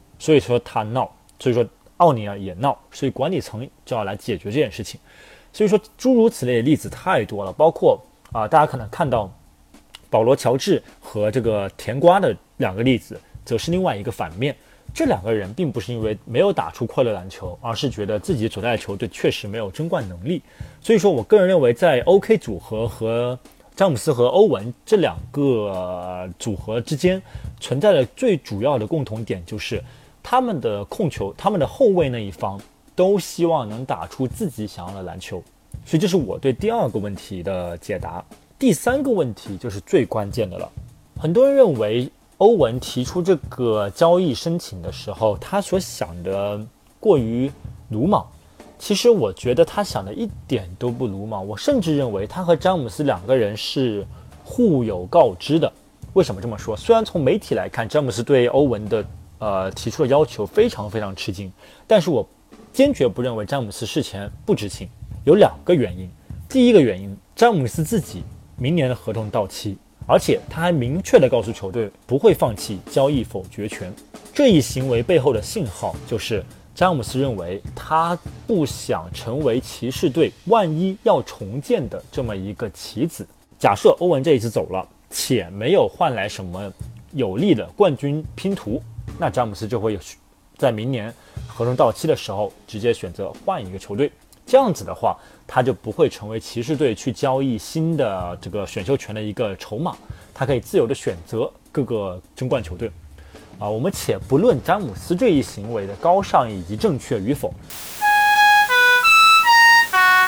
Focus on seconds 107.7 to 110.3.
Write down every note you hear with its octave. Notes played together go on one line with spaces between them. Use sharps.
G#5
G#5
B4
E6
A#5
F#4